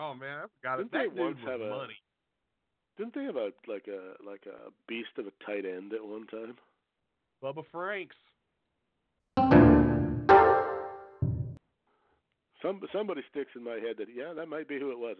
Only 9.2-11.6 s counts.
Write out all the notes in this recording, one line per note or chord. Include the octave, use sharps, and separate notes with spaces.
C4
D2 A#2 E3 D4
G4 A4 A#4 C5 D5 F5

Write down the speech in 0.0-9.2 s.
oh man, I forgot it. That dude have a- money. didn't they have a like a like a beast of a tight end at one time? Bubba Franks.